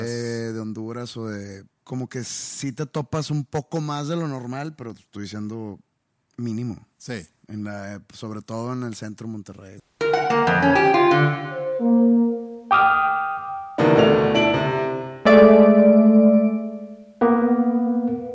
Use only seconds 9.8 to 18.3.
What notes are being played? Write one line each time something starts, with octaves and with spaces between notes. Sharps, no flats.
A#4
F#5
A#3
F2
C#4
G4
F4
D3
C5
A#3
G5 D6 D#6 F6
C3 D#3 E3 A#3 B3 D4
D2 B2 A3 D5 F7
D4 E4 D7 F#7
C3
G#3 A3 D5 E5 D7
A#3 B3 B4